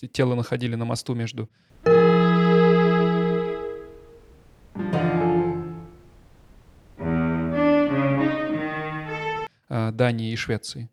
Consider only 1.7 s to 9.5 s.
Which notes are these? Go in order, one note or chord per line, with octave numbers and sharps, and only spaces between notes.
F3 E4 G#4 A#4
G2 F3
F#1 D3 E3 F3 D#4 D5 F#5
A4 G#5
E2
D4
C#3
D#4
D#3
A4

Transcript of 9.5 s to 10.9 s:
э, Данией и Швецией.